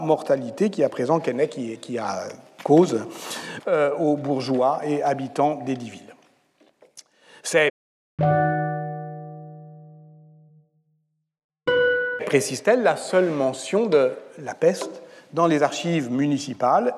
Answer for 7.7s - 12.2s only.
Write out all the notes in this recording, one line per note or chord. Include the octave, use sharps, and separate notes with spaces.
D#3 D5 F#5
B4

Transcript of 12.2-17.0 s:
précise-t-elle, la seule mention de la peste dans les archives municipales